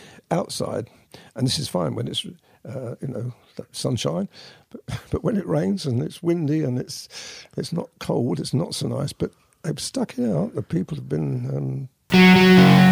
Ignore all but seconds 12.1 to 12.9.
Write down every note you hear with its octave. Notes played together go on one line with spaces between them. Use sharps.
F#3
F#3
C#3